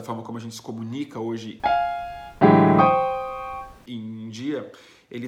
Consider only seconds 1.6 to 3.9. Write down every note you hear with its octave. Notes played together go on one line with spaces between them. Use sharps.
F5 G#5
A2 D3 E3 F#3 G#3 G4
C5 G5 C#6 D#6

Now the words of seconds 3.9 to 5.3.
em dia, ele